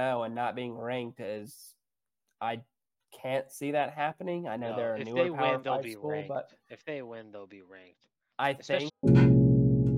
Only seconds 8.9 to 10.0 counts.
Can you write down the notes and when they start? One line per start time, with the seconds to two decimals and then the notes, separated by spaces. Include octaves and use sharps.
9.03 C2 A#2 F3 G#3 C#4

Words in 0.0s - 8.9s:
zero oh and not being ranked is, I can't see that happening. I know no, they're a newer they Power win, Five school, ranked. but if they win, they'll be ranked. I think especially